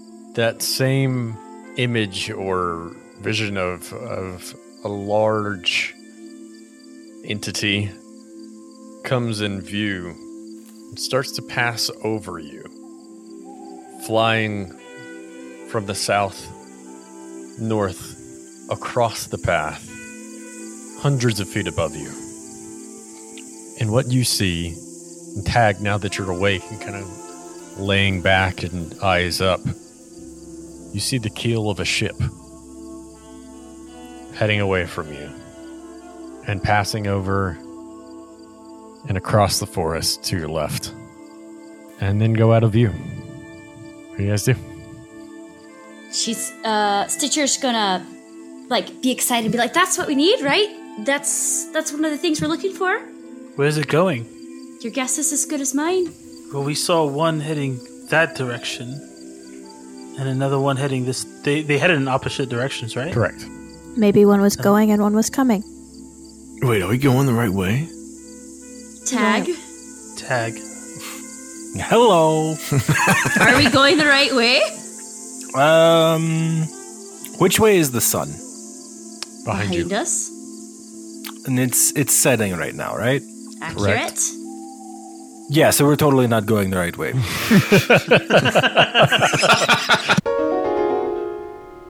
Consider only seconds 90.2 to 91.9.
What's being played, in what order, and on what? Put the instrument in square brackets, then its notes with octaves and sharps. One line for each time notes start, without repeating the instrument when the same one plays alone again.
[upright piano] A#4 C#5
D#4
D#4 F#4
F4 G#4
F4 G#4
F#4 A#4
F4 G#4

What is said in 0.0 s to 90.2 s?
that same image or vision of of a large entity comes in view and starts to pass over you, flying from the south north across the path, hundreds of feet above you. And what you see, and Tag, now that you're awake and kind of laying back and eyes up, you see the keel of a ship heading away from you and passing over and across the forest to your left, and then go out of view. What do you guys do? She's uh Stitcher's gonna like be excited and be like, that's what we need, right? That's that's one of the things we're looking for. Where's it going? Your guess is as good as mine. Well, we saw one heading that direction, and another one heading this. They they headed in opposite directions, right? Correct. Maybe one was going and one was coming. Wait, are we going the right way? Tag. Tag. Hello. Are we going the right way? Um, which way is the sun? Behind, Behind you. us. And it's it's setting right now, right? Accurate. Yeah, so we're totally not going the right way.